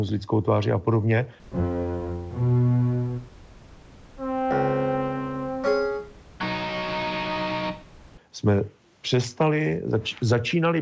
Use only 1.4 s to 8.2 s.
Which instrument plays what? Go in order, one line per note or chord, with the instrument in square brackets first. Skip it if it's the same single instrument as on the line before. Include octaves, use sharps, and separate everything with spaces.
[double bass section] F2
B2
[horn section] C4
[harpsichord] C#2
C#4 G#4
[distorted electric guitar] F#3 D#4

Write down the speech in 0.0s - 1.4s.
s lidskou tváří a podobně,